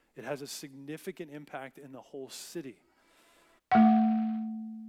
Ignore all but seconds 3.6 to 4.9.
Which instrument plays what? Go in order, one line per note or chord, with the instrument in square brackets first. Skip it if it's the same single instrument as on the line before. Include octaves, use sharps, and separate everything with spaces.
[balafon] A3 F#5